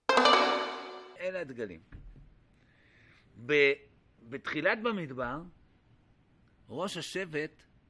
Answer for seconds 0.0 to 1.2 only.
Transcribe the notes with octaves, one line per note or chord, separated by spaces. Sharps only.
C5
B3
D5
F#4